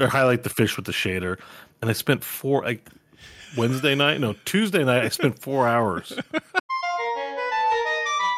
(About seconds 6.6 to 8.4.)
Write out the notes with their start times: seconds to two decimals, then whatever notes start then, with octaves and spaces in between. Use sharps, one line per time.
6.70 C6
6.83 F5
6.99 A#4
7.15 C#4
7.37 B4
7.51 A5
7.71 A#4
7.86 D#5
8.05 D6
8.19 B5